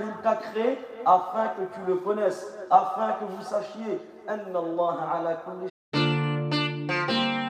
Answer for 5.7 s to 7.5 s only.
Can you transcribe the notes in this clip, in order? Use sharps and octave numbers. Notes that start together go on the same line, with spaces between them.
D3 A#3 D4 F4 C5
D4
F3
G3 A#3 C4 G4